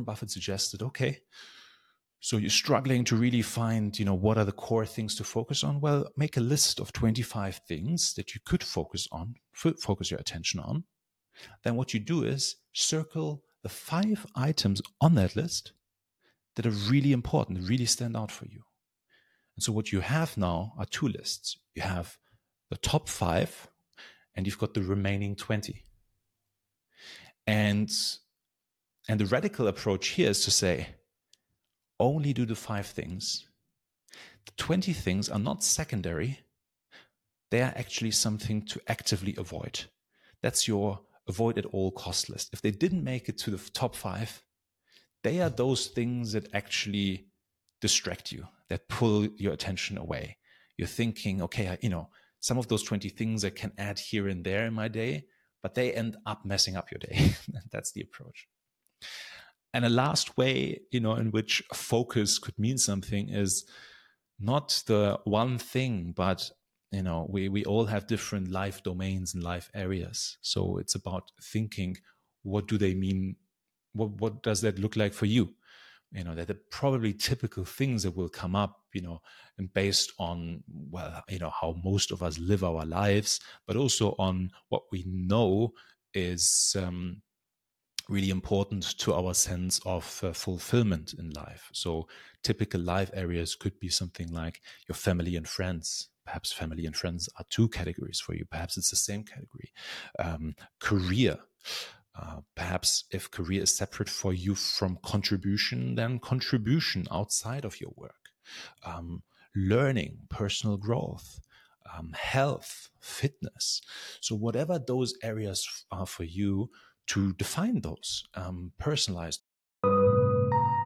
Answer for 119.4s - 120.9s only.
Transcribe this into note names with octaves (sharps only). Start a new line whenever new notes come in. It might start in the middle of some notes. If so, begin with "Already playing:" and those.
G2 B4 D#6
A2 C3 E3
A#5